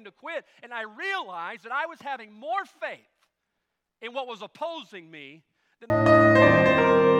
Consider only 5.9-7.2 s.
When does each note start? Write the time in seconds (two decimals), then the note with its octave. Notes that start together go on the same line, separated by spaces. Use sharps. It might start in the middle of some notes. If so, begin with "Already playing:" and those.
Already playing: A2 A3 D4 D#5
6.06 D#5
6.35 C5
6.42 D#3 G3 C4 F4 D5
6.54 C5
6.66 C5
6.78 A#4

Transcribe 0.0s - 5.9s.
to quit, and I realized that I was having more faith in what was opposing me than